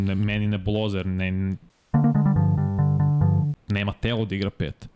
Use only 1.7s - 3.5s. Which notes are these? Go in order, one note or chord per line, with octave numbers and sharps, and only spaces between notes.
D3 A#3
A#3
D3 G#3
G3
G2 F3
G2
D3
D3
G2 F3